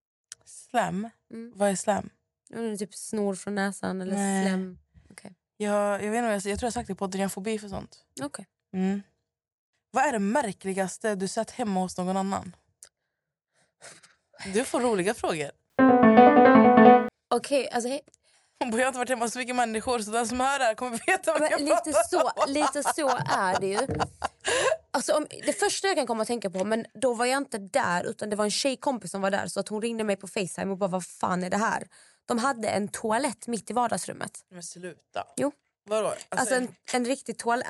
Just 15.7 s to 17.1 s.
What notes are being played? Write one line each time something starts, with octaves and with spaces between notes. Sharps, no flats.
C4
B3
A3
B3
D4
B3
C4
A3
B3
A3
B3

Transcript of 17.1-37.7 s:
Okej, alltså, he- Jag har inte varit hemma hos så mycket människor så den som hör det här kommer veta vad jag lite, pratar så, om. lite så är det ju. Alltså, om, det första jag kan komma att tänka på, men då var jag inte där utan det var en tjejkompis som var där så att hon ringde mig på Facetime och bara vad fan är det här? De hade en toalett mitt i vardagsrummet. Men sluta. Jo. Vadå? Alltså, Alltså en, en riktig toalett.